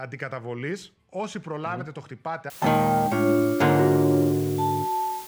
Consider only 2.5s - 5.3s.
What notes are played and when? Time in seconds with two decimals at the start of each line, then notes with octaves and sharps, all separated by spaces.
2.62 D#2 A#2 D#3 G#3 G5 A5
3.12 A2 D4 F4 C#5
3.60 G#2 D3 A#3
3.79 F#4
4.58 A5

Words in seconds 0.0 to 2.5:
αντικαταβολής. Όσοι το χτυπάτε,